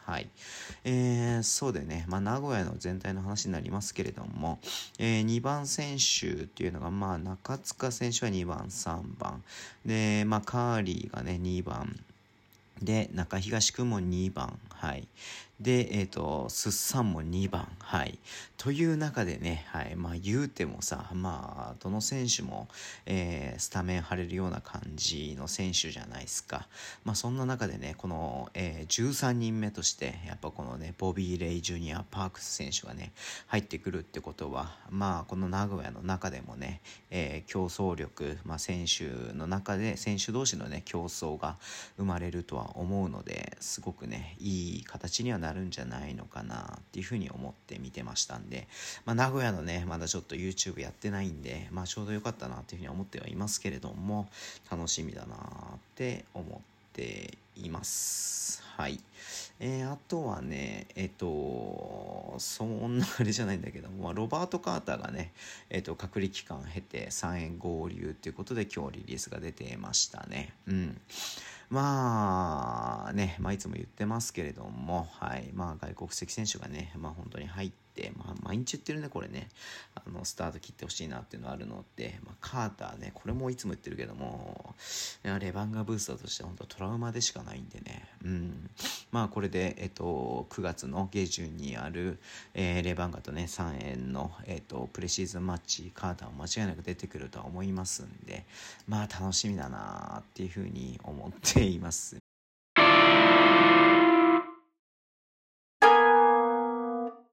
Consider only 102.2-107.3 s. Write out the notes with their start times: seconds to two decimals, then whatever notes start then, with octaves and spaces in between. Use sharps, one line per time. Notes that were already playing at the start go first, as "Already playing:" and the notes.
102.78 E4 F4 A4 D5
105.82 A#3 B3 G#5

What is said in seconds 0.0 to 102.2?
はい。えーそうでね、まあ、名古屋の全体の話になりますけれども、え2番選手っていうのが、まあ、中塚選手は2番、3番。で、まあ、カーリーがね、2番。で、中東くんも2番。はい。で、えっ、と、すっさんも2番。はい。という中でね、はい。まあ言うてもさ、まあ、どの選手も、えースタメン張れるような感じの選手じゃないですか。まあそんな中でね、この、えー13人目として、やっぱこのね、ボビー・レイ・ジュニア・パークス選手がね、入ってくるってことは、まあこの名古屋の中でもね、えー競争力、まあ選手の中で、選手同士のね、競争が生まれるとは思うので、すごくね、いい形にはなるんじゃないのかなっていうふうに思って見てましたんで、で まあ名古屋のね、まだちょっと YouTube やってないんで、まあちょうどよかったなっていうふうに思ってはいますけれども、楽しみだなって思っています。はい。えーあとはね、えっ、と、そんなあれじゃないんだけども、ロバート・カーターがね、えっ、と、隔離期間を経て3円合流っていうことで今日リリースが出てましたね。うん。まあね、まあいつも言ってますけれども、はい。まあ外国籍選手がね、まあ本当に入って、まあ毎日言ってるね、これね。あの、スタート切ってほしいなっていうのはあるので、まあカーターね、これもいつも言ってるけども、レバンガブースターとして本当トラウマでしかないんでね。うん。まあこれで、えっと、9月の下旬にある、えーレバンガとね、3円の、えっと、プレシーズンマッチ、カーターも間違いなく出てくるとは思いますんで、まあ楽しみだなっていうふうに思っています。